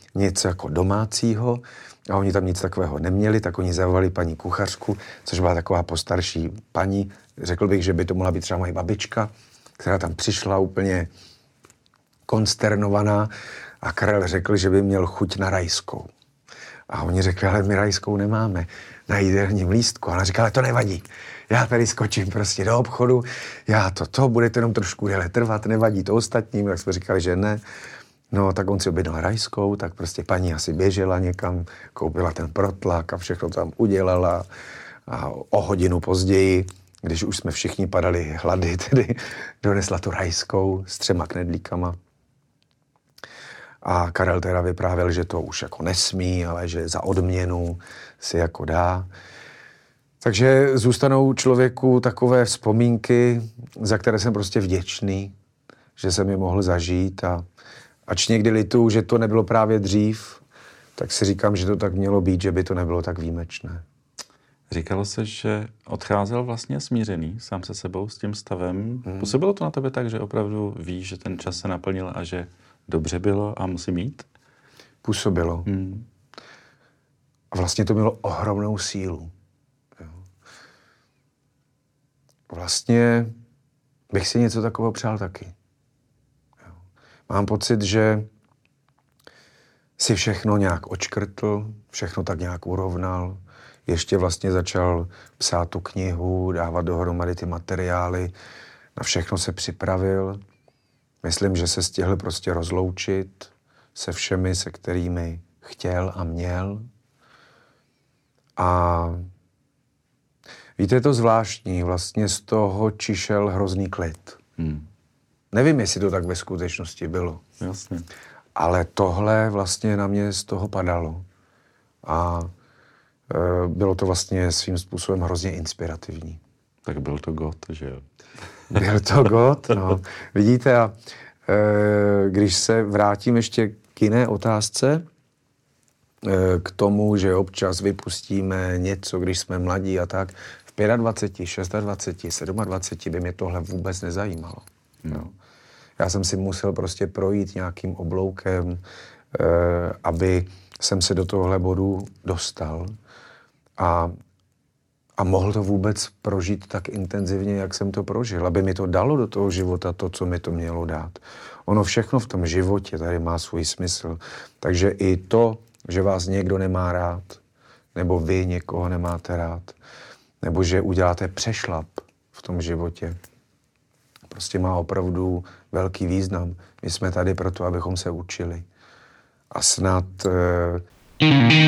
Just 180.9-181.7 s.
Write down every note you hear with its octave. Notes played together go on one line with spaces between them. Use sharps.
D#3
C#3
A#2
D#3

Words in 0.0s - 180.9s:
něco jako domácího, a oni tam nic takového neměli, tak oni zavolali paní kuchařku, což byla taková postarší paní. Řekl bych, že by to mohla být třeba moje babička, která tam přišla úplně konsternovaná a Karel řekl, že by měl chuť na rajskou. A oni řekli, ale my rajskou nemáme na jídelním lístku. A ona říkala, ale to nevadí. Já tady skočím prostě do obchodu, já to, to bude to jenom trošku déle trvat, nevadí to ostatním. Tak jsme říkali, že ne. No, tak on si objednal rajskou, tak prostě paní asi běžela někam, koupila ten protlak a všechno tam udělala. A o hodinu později, když už jsme všichni padali hlady, tedy donesla tu rajskou s třema knedlíkama. A Karel teda vyprávěl, že to už jako nesmí, ale že za odměnu si jako dá. Takže zůstanou člověku takové vzpomínky, za které jsem prostě vděčný, že jsem je mohl zažít a ač někdy litu, že to nebylo právě dřív, tak si říkám, že to tak mělo být, že by to nebylo tak výjimečné. Říkalo se, že odcházel vlastně smířený sám se sebou s tím stavem. Hmm. Působilo to na tebe tak, že opravdu víš, že ten čas se naplnil a že dobře bylo a musí mít? Působilo. Hmm. A vlastně to mělo ohromnou sílu. Vlastně bych si něco takového přál taky. Mám pocit, že si všechno nějak očkrtl, všechno tak nějak urovnal, ještě vlastně začal psát tu knihu, dávat dohromady ty materiály, na všechno se připravil. Myslím, že se stihl prostě rozloučit se všemi, se kterými chtěl a měl. A víte, je to zvláštní, vlastně z toho čišel hrozný klid. Hmm. Nevím, jestli to tak ve skutečnosti bylo. Jasně. Ale tohle vlastně na mě z toho padalo. A e, bylo to vlastně svým způsobem hrozně inspirativní. Tak byl to God, že jo? Byl to God, no. Vidíte, a e, když se vrátím ještě k jiné otázce, e, k tomu, že občas vypustíme něco, když jsme mladí a tak, v 25, 26, 27 by mě tohle vůbec nezajímalo. Hmm. Já jsem si musel prostě projít nějakým obloukem, eh, aby jsem se do tohle bodu dostal a, a mohl to vůbec prožít tak intenzivně, jak jsem to prožil, aby mi to dalo do toho života to, co mi to mělo dát. Ono všechno v tom životě tady má svůj smysl. Takže i to, že vás někdo nemá rád, nebo vy někoho nemáte rád, nebo že uděláte přešlap v tom životě, prostě má opravdu velký význam. My jsme tady proto, abychom se učili. A snad e,